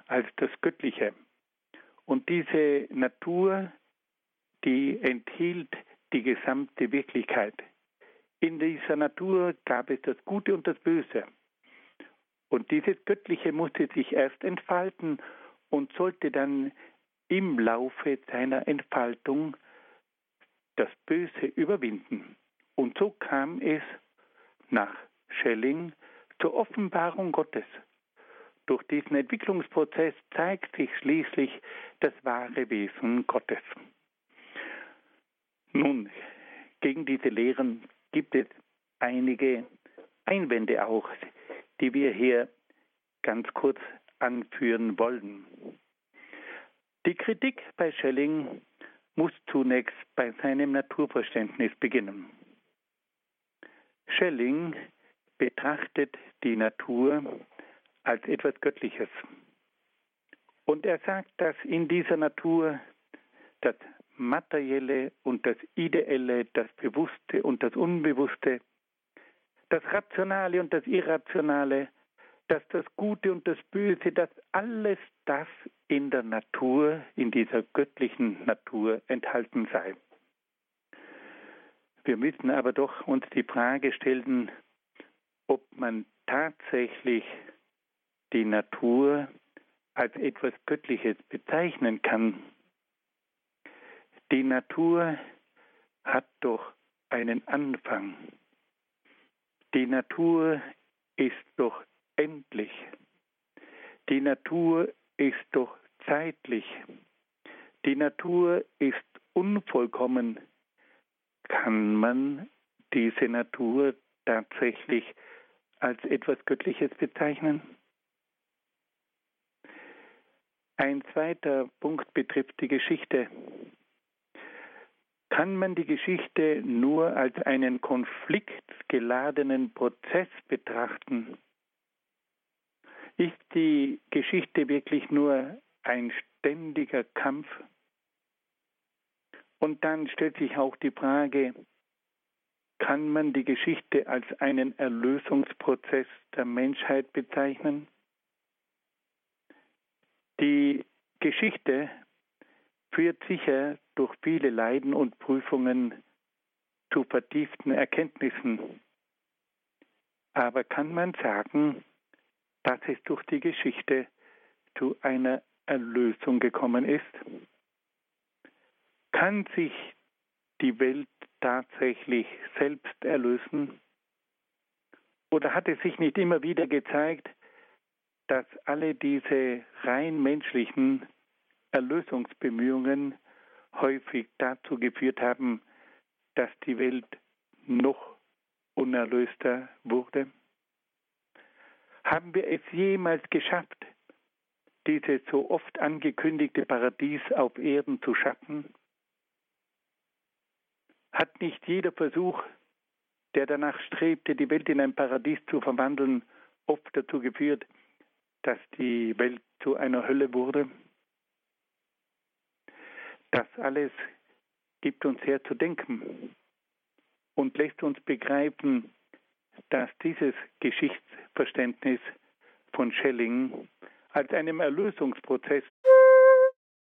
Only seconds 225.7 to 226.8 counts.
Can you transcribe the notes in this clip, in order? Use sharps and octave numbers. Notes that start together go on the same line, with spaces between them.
C5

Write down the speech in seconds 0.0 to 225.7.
als das Göttliche. Und diese Natur, die enthielt die gesamte Wirklichkeit. In dieser Natur gab es das Gute und das Böse. Und dieses Göttliche musste sich erst entfalten und sollte dann im Laufe seiner Entfaltung das Böse überwinden. Und so kam es nach Schelling zur Offenbarung Gottes. Durch diesen Entwicklungsprozess zeigt sich schließlich das wahre Wesen Gottes. Nun, gegen diese Lehren gibt es einige Einwände auch, die wir hier ganz kurz anführen wollen. Die Kritik bei Schelling muss zunächst bei seinem Naturverständnis beginnen. Schelling betrachtet die Natur als etwas Göttliches. Und er sagt, dass in dieser Natur das Materielle und das Ideelle, das Bewusste und das Unbewusste, das Rationale und das Irrationale, dass das Gute und das Böse, dass alles das in der Natur, in dieser göttlichen Natur enthalten sei. Wir müssen aber doch uns die Frage stellen, ob man tatsächlich die Natur als etwas Göttliches bezeichnen kann. Die Natur hat doch einen Anfang. Die Natur ist doch endlich. Die Natur ist doch zeitlich. Die Natur ist unvollkommen. Kann man diese Natur tatsächlich als etwas Göttliches bezeichnen? Ein zweiter Punkt betrifft die Geschichte. Kann man die Geschichte nur als einen konfliktgeladenen Prozess betrachten? Ist die Geschichte wirklich nur ein ständiger Kampf? Und dann stellt sich auch die Frage, kann man die Geschichte als einen Erlösungsprozess der Menschheit bezeichnen? Die Geschichte führt sicher durch viele Leiden und Prüfungen zu vertieften Erkenntnissen. Aber kann man sagen, dass es durch die Geschichte zu einer Erlösung gekommen ist? Kann sich die Welt tatsächlich selbst erlösen? Oder hat es sich nicht immer wieder gezeigt, dass alle diese rein menschlichen Erlösungsbemühungen häufig dazu geführt haben, dass die Welt noch unerlöster wurde? Haben wir es jemals geschafft, dieses so oft angekündigte Paradies auf Erden zu schaffen? Hat nicht jeder Versuch, der danach strebte, die Welt in ein Paradies zu verwandeln, oft dazu geführt, dass die Welt zu einer Hölle wurde? Das alles gibt uns sehr zu denken und lässt uns begreifen, dass dieses Geschichtsverständnis von Schelling als einem Erlösungsprozess